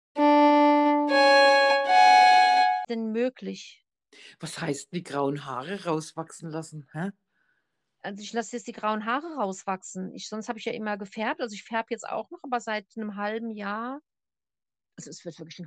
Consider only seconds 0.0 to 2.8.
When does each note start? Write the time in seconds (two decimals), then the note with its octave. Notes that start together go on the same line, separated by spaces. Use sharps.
0.18 D4
1.10 C#5 G#5
1.87 F#5 G#5